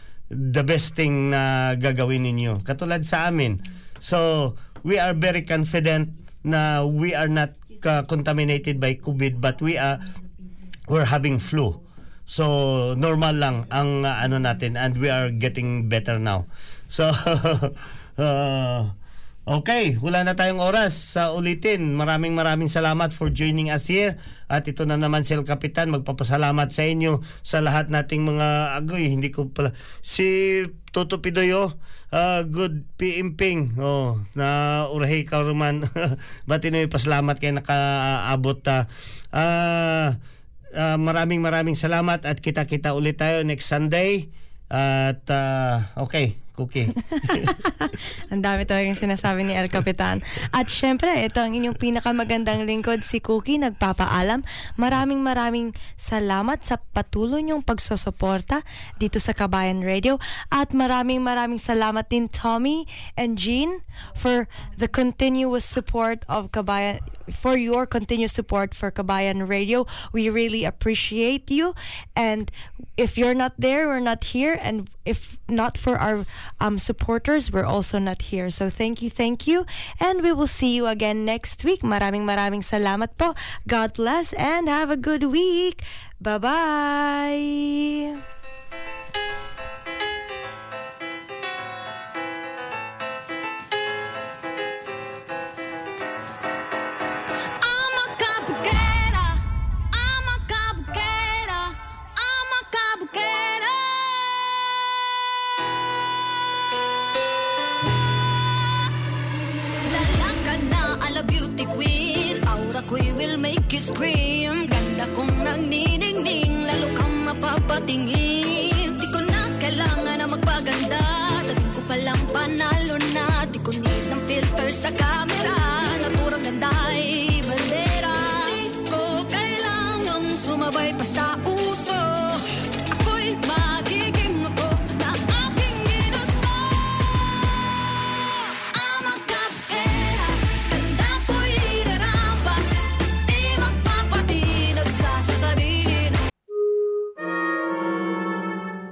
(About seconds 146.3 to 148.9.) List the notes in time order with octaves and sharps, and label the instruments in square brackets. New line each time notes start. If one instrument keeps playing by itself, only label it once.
[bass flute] G#4
[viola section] F3 A#4 C#5 [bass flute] E4 [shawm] D#5
[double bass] F#3 G3 [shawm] A4